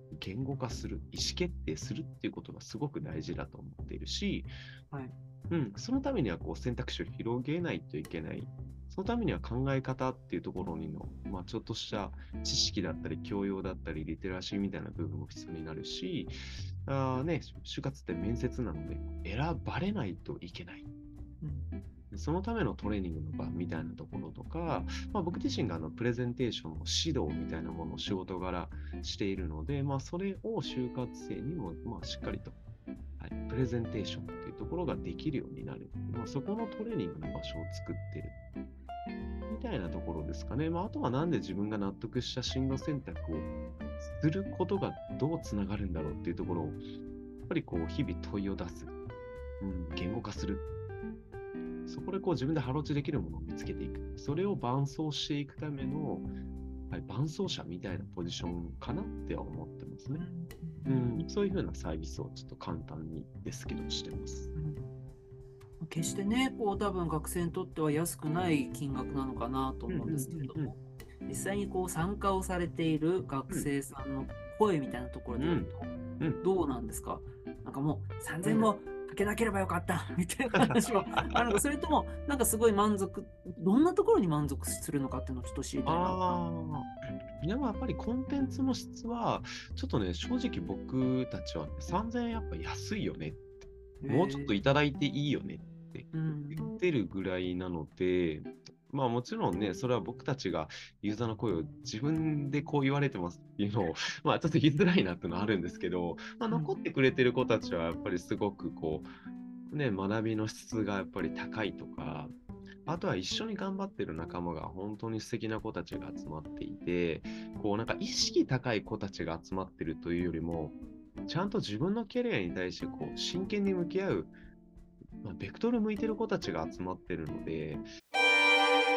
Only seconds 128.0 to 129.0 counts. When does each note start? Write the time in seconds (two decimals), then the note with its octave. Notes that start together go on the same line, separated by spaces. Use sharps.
128.14 D4 A#4 B4 G5